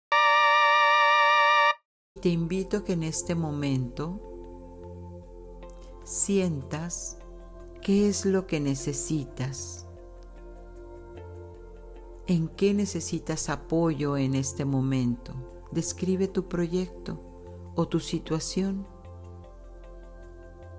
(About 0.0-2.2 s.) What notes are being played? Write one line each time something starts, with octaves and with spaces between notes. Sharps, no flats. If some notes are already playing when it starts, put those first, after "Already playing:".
D5 A#5